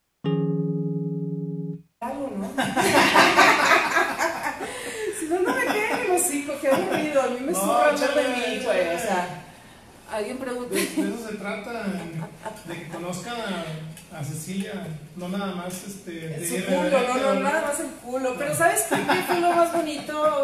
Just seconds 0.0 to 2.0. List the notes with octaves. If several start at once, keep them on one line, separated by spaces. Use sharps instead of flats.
D#3 F3 C#4 G#4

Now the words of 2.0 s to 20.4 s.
algo, ¿no? si no, no me queden en los hocico, qué aburrido. A mí me sobra hablar de mí, güey, o sea. Alguien pregunta. De, eso se trata, de que conozcan a, Cecilia, no nada más este. De su culo, no, no, nada más el culo. Pero ¿sabes qué, fue lo más bonito?